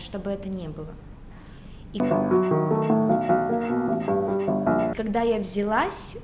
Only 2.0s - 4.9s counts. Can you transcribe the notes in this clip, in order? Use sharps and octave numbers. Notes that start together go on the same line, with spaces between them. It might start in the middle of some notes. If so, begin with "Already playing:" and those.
Already playing: G1 B3
G1
F#3
D#3
A3
A2
B1
B1
A#3
B2
A1
G2
G3
G1
A#1